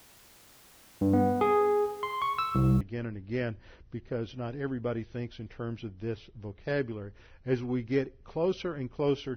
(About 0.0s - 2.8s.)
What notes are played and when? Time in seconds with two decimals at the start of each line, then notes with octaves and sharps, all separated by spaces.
1.01 G2
1.13 B3
1.41 G#4
2.03 C6
2.22 C#6
2.39 E6
2.55 C2